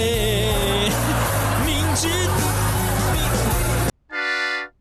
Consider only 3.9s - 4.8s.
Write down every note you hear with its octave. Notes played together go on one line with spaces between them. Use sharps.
D4 F#4 B4 D5 F5 A5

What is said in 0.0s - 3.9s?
明知明